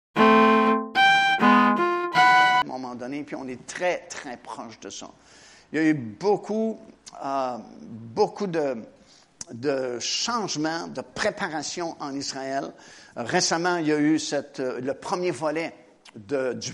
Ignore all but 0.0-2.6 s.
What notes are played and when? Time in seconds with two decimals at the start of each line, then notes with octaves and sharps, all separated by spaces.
0.16 A3 C4
0.95 G5
1.39 G#3 B3
1.77 F4
2.13 F#5 B5